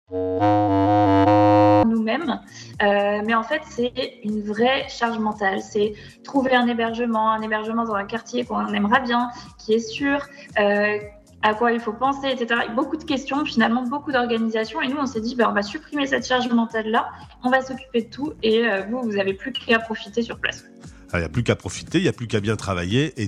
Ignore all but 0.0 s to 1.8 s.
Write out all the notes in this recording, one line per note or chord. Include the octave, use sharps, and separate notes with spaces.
F#2
G#2
G2
G#2
G2
G#2